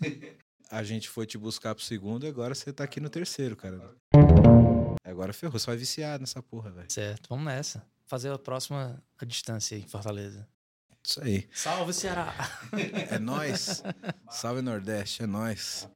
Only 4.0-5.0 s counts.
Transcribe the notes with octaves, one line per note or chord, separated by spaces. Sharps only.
D3
F2
E2
G#2
A#2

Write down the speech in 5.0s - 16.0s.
Agora ferrou, você vai viciar nessa porra, velho. Certo, vamos nessa. Fazer a próxima a distância em Fortaleza. Isso aí. Salve, Ceará! é nós. Salve, Nordeste, é nós.